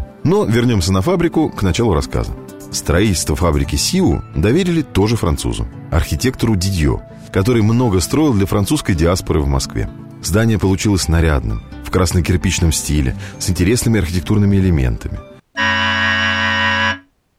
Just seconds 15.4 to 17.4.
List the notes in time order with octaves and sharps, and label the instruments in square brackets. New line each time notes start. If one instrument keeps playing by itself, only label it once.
[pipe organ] F#2 A3 C#5 B5 A#6